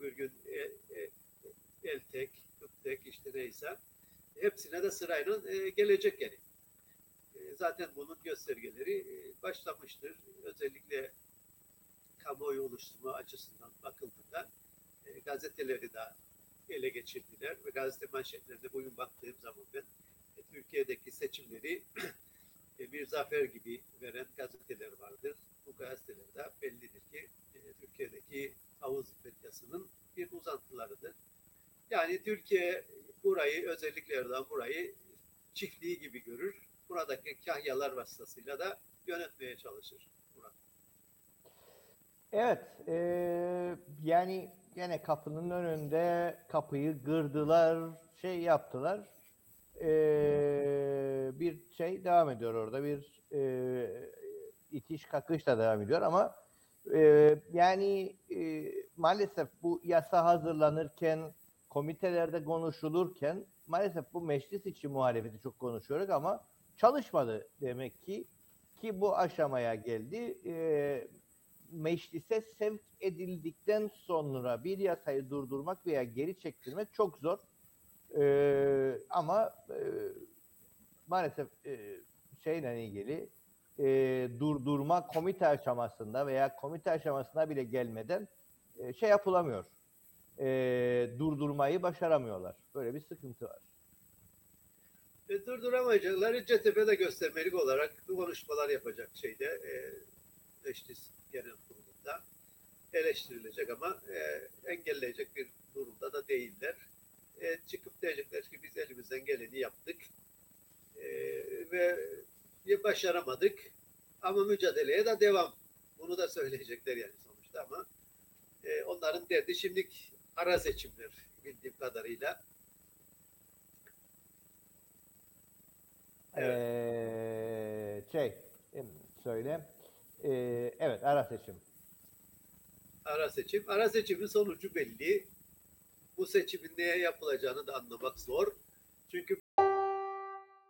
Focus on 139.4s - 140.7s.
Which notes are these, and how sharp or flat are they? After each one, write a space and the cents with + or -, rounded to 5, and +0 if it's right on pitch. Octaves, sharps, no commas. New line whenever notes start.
G4 -15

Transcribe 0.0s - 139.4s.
bir gün e, e, Eltek, Kıptek işte neyse hepsine de sırayla e, gelecek yani. E, zaten bunun göstergeleri e, başlamıştır. Özellikle kamuoyu oluşturma açısından bakıldığında e, gazeteleri de ele geçirdiler ve gazete manşetlerinde bugün baktığım zaman ben e, Türkiye'deki seçimleri e, bir zafer gibi veren gazeteler vardır. Bu gazetelerde bellidir ki e, Türkiye'deki havuz medyasının bir uzantılarıdır. Yani Türkiye burayı özellikle Erdoğan burayı çiftliği gibi görür. Buradaki kahyalar vasıtasıyla da yönetmeye çalışır. Murat. Evet, e, yani gene kapının önünde kapıyı gırdılar, şey yaptılar. E, bir şey devam ediyor orada, bir e, itiş kakış da devam ediyor ama e, yani e, maalesef bu yasa hazırlanırken, komitelerde konuşulurken maalesef bu meclis içi muhalefeti çok konuşuyoruz ama çalışmadı demek ki ki bu aşamaya geldi. E, meclise sevk edildikten sonra bir yasayı durdurmak veya geri çektirmek çok zor. E, ama e, maalesef e, şeyle ilgili e, durdurma komite aşamasında veya komite aşamasına bile gelmeden e, şey yapılamıyor. E, durdurmayı başaramıyorlar. Böyle bir sıkıntı var. E, durduramayacakları CTP'de göstermelik olarak konuşmalar yapacak şeyde e, genel kurulunda eleştirilecek ama e, engelleyecek bir durumda da değiller. E, çıkıp diyecekler ki biz elimizden geleni yaptık e, ve başaramadık ama mücadeleye de devam. Bunu da söyleyecekler yani sonuçta ama e, onların derdi şimdilik ara seçimler bildiğim kadarıyla. Evet. Ee, şey söyle. Ee, evet ara seçim. Ara seçim. Ara seçimin sonucu belli. Bu seçimin neye yapılacağını da anlamak zor. Çünkü